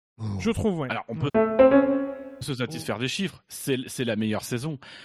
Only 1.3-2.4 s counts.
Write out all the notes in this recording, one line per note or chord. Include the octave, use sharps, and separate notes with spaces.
A3
C4
C#4